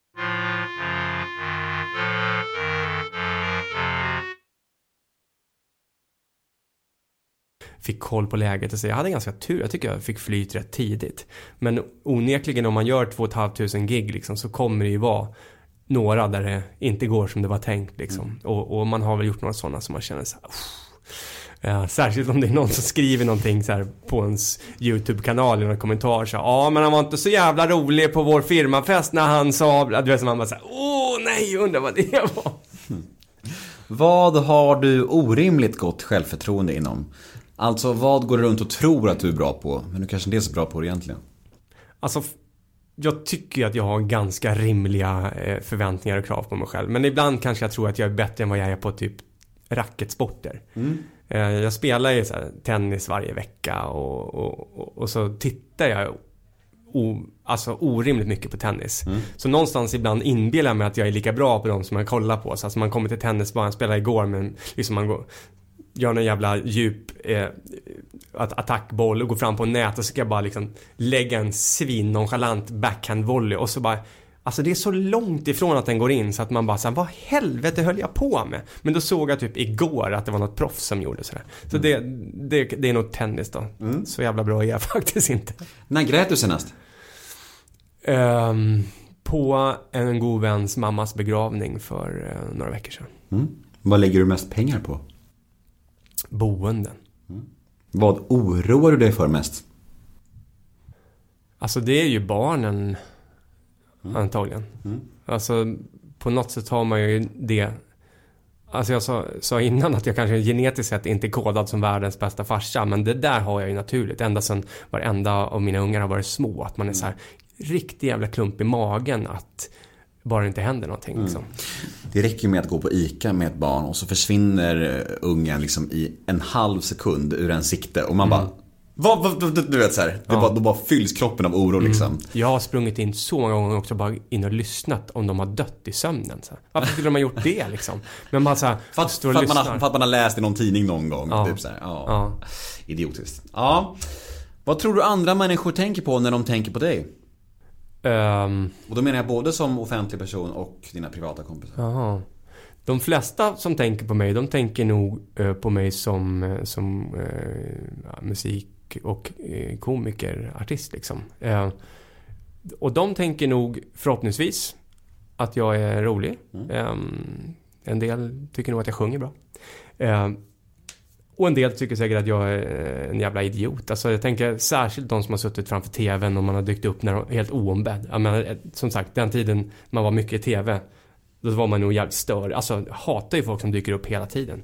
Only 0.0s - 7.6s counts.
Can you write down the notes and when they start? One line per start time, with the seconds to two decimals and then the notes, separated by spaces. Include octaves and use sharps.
0.16 A2 F3 F4
0.75 F#2 C#3 F3
1.34 F#2 D#3
1.93 A2 F3 A4
2.52 F#2 D#3 A#4
2.82 A4
3.11 F#2 F3 A4
3.41 A#4
3.70 F2 C3 F3 A4
4.00 F#4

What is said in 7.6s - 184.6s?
fick koll på läget. Så jag hade ganska tur, jag tycker jag fick flyt rätt tidigt. Men onekligen om man gör 2 500 gig liksom, så kommer det ju vara några där det inte går som det var tänkt liksom. Och, och man har väl gjort några sådana som man känner så här, Ja, särskilt om det är någon som skriver någonting så här på ens YouTube-kanal i någon kommentar så här, Ja, men han var inte så jävla rolig på vår firmafest när han sa... Du vet, så man bara såhär, åh nej, undrar vad det var. Vad har du orimligt gott självförtroende inom? Alltså vad går du runt och tror att du är bra på, men du kanske inte är så bra på det egentligen? Alltså, jag tycker att jag har ganska rimliga eh, förväntningar och krav på mig själv. Men ibland kanske jag tror att jag är bättre än vad jag är på typ racketsporter. Eh, Jag spelar ju så tennis varje vecka och, och, och, och så tittar jag o, alltså orimligt mycket på tennis. Så någonstans ibland inbillar jag mig att jag är lika bra på dem som jag kollar på. Så alltså man kommer till tennisbanan, spelade igår men liksom man går, gör någon jävla djup eh, att- attackboll och går fram på nät och så ska jag bara liksom lägga en svin nonchalant backhandvolley och så bara Alltså det är så långt ifrån att den går in så att man bara såhär, vad helvete höll jag på med? Men då såg jag typ igår att det var något proffs som gjorde sådär. Så det, det, det är nog tennis då. Så jävla bra är jag faktiskt inte. När grät du senast? Ehm, på en god väns mammas begravning för eh, några veckor sedan. Mm. Vad lägger du mest pengar på? Boenden. Vad oroar du dig för mest? Alltså det är ju barnen antagligen. Alltså på något sätt har man ju det. Alltså jag sa, sa innan att jag kanske genetiskt sett inte är kodad som världens bästa farsa. Men det där har jag ju naturligt. Ända sedan varenda av mina ungar har varit små. Att man är så här riktig jävla klump i magen att bara det inte händer någonting liksom. Det räcker med att gå på ICA med ett barn och så försvinner eh, ungen liksom i en halv sekund ur en sikte och man bara vad, vad, du vet så här, det Ja. bara, då bara fylls kroppen av oro liksom. Jag har sprungit in så många gånger också bara in och lyssnat om de har dött i sömnen. Så här. Varför skulle de ha gjort det liksom? Men man så här, För att, för, att man har, för att man har läst i någon tidning någon gång. Ja. Typ så här, ja. Ja. Idiotiskt. Ja. Vad tror du andra människor tänker på när de tänker på dig? Ehm, Och då menar jag både som offentlig person och dina privata kompisar. Jaha. De flesta som tänker på mig, de tänker nog eh, på mig som, eh, som eh, musik och eh, komiker, artist liksom. Eh, och de tänker nog förhoppningsvis att jag är rolig. Eh, en del tycker nog att jag sjunger bra. Eh, och en del tycker säkert att jag är en jävla idiot. Alltså jag tänker särskilt de som har suttit framför TVn och man har dykt upp när de, helt oombedd. Jag menar, eh, som sagt, den tiden man var mycket i TV. Då var man nog jävligt stör. Alltså jag hatar ju folk som dyker upp hela tiden.